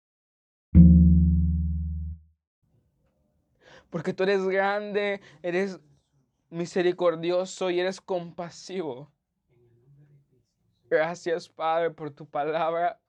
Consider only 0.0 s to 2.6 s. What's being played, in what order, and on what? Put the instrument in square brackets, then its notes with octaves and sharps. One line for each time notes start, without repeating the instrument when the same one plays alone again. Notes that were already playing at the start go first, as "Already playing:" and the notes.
[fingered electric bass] D#2 F3